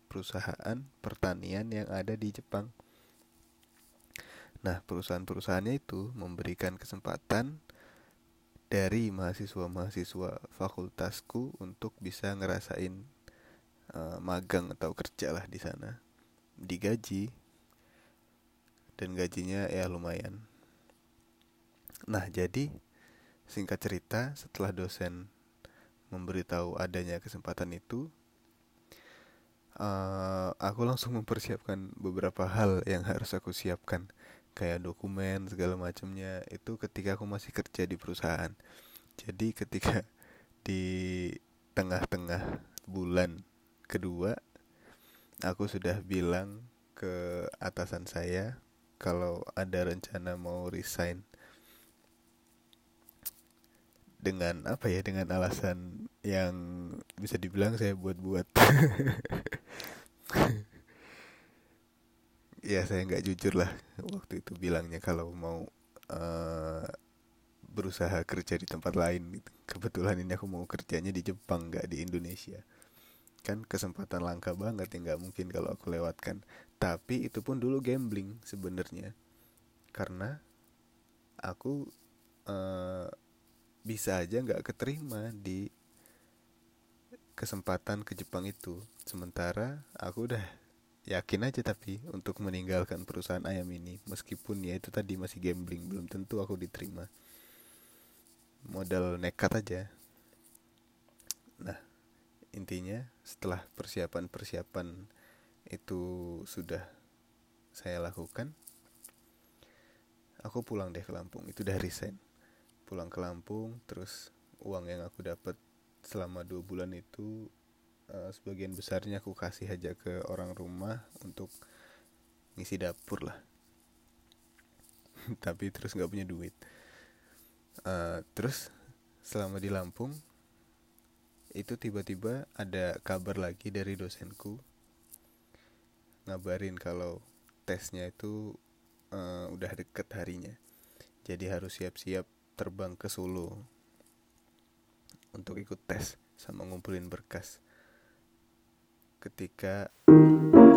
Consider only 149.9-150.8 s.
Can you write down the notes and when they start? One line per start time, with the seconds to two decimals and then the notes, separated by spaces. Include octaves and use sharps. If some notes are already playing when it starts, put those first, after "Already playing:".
150.08 D#3
150.53 A#3 C#4 E4